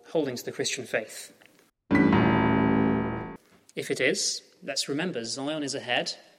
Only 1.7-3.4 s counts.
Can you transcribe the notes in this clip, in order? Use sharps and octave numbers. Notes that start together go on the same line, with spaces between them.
A1 G2 B6
D#1